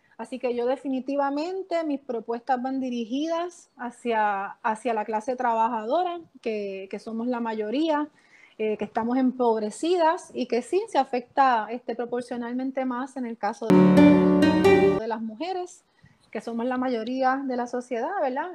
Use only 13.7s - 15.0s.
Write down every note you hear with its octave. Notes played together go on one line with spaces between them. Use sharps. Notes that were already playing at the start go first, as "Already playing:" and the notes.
Already playing: D2 D3 F#3
D4
D#4
G4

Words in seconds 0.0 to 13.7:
Así que yo definitivamente mis propuestas van dirigidas hacia, hacia la clase trabajadora, que, somos la mayoría, eh, que estamos empobrecidas y que sí se afecta este, proporcionalmente más en el caso